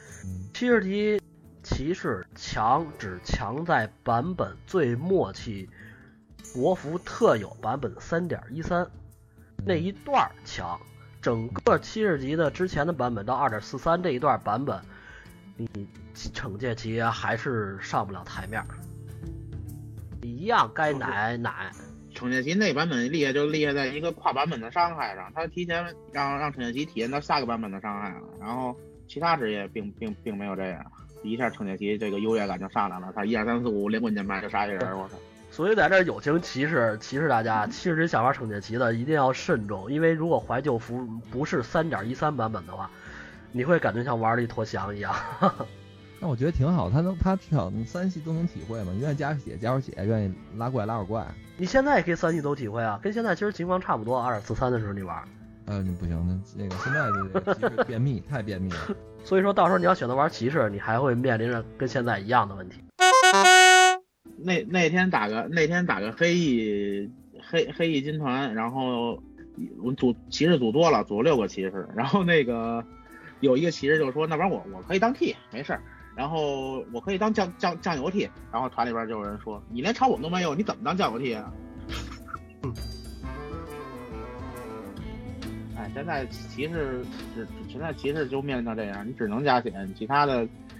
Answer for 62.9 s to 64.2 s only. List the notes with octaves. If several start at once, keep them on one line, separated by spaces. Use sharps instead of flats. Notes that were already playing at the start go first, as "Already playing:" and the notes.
F#4
C5
F#4
G3
F#4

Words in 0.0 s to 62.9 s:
七十级骑士强只强在版本最末期，国服特有版本三点一三那一段强。整个七十级的之前的版本到二点四三这一段版本，你惩戒级还是上不了台面，一样该奶奶。惩戒级那版本厉害就厉害在一个跨版本的伤害上，他提前让让惩戒骑体验到下个版本的伤害了，然后其他职业并并并没有这样，一下惩戒骑这个优越感就上来了，他一二三四五连滚键盘就杀一人，我操！所以在这友情提示提示大家，其实想玩惩戒骑的一定要慎重，因为如果怀旧服不是三点一三版本的话，你会感觉像玩了一坨翔一样。那我觉得挺好，他能他至少三系都能体会嘛，愿意加血加会血，愿意拉怪拉会怪。你现在也可以三系都体会啊，跟现在其实情况差不多。二点四三的时候你玩，呃，不行，那那个现在这个便秘太便秘了。所以说到时候你要选择玩骑士，你还会面临着跟现在一样的问题。